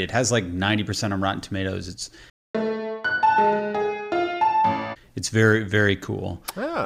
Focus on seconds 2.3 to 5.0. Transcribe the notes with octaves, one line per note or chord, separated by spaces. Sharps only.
A3
F#6
A5
G#3
G#3
G#4
F4
A5
A1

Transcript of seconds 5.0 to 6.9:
it's very very cool, oh.